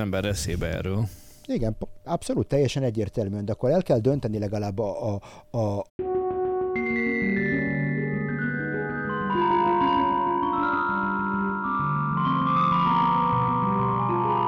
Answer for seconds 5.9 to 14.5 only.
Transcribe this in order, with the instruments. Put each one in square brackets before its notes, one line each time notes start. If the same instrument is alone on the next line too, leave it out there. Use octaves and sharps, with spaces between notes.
[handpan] F#4
F#4
F#4
F#4
F#4
[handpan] A#3 [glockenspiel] C7
[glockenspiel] C7
[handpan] A#3
[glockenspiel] B6
[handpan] C#4
G3
[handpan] D3 [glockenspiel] A6
[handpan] C#4
D3
A#3
G#4
G#3
[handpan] B3 [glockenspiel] G6
[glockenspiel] F#6
[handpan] B3
[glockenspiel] G6
[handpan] D#4
G#4
[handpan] B3 [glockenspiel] G6
[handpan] G#3 [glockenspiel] C6
[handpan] G3
[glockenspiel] B5
[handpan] F4
[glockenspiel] A#5
[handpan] F4
F4
[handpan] C#4 [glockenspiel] B5
[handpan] C#4
C#4
F4
[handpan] D4 [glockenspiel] C#6
[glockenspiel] E6
[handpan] D4 [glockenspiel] F6
[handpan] D4 [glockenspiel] D#6
[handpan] G3
G3
G3
G3
G3
[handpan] C4 [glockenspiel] D6
[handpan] D3
A3
F3
[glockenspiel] C6
[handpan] C4 [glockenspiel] C#6
[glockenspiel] C#6
[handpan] C4
[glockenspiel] D6
[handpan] F3 [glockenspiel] D#6
[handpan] F3 [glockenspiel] B5
[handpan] B3 [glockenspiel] A#5
[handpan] B3
B3
B2
B3
G3
[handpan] B2 [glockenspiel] C6
[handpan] B2 [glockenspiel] C#6
[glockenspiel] G#5
[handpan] F4 [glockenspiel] A5
[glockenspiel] A#5
[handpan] G#4 [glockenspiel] B5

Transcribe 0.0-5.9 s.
ember eszébe erről. Igen, abszolút teljesen egyértelműen, de akkor el kell dönteni legalább a, a, a,